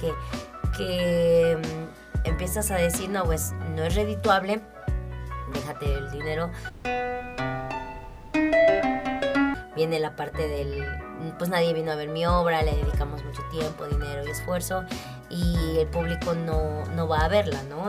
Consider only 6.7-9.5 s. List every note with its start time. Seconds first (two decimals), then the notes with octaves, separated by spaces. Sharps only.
6.85 B3
7.38 C3
7.71 A5
8.34 D#4
8.53 E5
8.68 G3
8.83 C4
9.05 C4
9.22 C#5
9.35 C#4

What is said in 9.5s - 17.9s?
viene la parte del, pues nadie vino a ver mi obra, le dedicamos mucho tiempo, dinero y esfuerzo y el público no, no va a verla, ¿no?